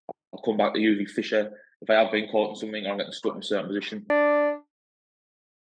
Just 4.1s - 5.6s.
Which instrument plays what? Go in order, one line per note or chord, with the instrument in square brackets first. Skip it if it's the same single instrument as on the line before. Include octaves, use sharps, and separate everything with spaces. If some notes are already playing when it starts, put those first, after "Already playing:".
Already playing: [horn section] D4 D5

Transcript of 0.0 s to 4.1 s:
I'll come back to usually Fisher. If I have been caught in something or I'm getting stuck in a certain position,